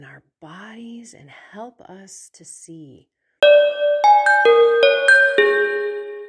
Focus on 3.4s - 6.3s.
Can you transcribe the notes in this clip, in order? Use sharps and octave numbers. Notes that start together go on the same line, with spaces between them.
D5
G#5
G6
A#4
C#5
G6
G#4